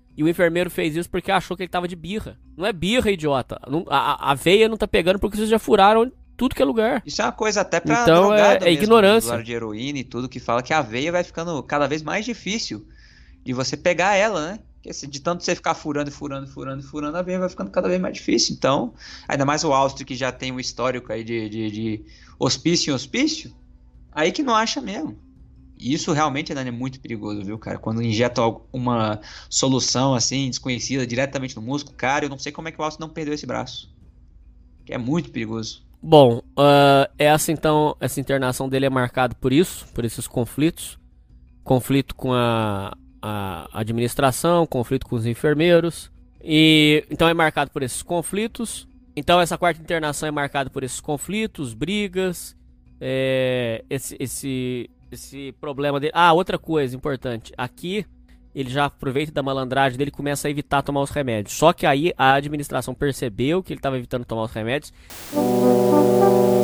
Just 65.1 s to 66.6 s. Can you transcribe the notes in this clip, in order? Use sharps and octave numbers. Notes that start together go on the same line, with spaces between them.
B2 G3 B3 D4
B3
D4
G4